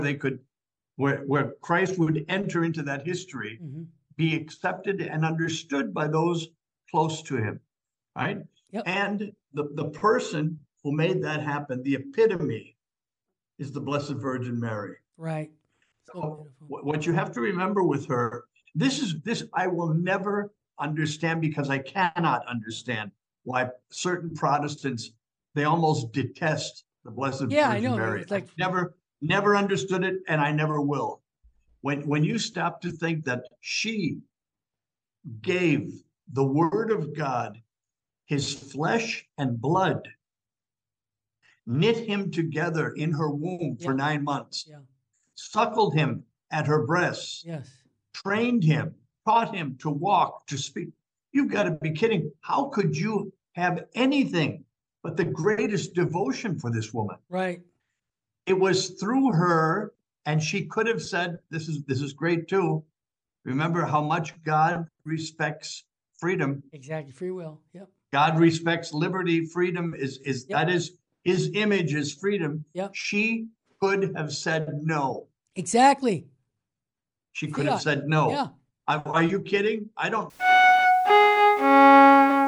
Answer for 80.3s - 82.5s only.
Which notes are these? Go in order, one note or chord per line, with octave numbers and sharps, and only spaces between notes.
F#5
G#4
C#4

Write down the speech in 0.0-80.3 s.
they could, where, where Christ would enter into that history, Mhm. be accepted and understood by those close to him. Right? Yep. And the, the person who made that happen, the epitome, is the Blessed Virgin Mary. Right. So So what you have to remember with her, this is this I will never understand because I cannot understand why certain Protestants they almost detest the Blessed Yeah, I Virgin know. Mary. It's like- I've never never understood it, and I never will. When when you stop to think that she gave the Word of God his flesh and blood, knit him together in her womb for nine months Yeah. suckled him at her breasts, Yes. trained him, taught him to walk, to speak. You've got to be kidding. How could you have anything but the greatest devotion for this woman? Right. It was through her, and she could have said, This is this is great too. Remember how much God respects freedom. Exactly. Free will. Yep. God respects liberty. Freedom is is Yep. that is his image is freedom. Yep. She could have said no. Exactly. She could Yeah. have said no. Yeah. Are you kidding? I don't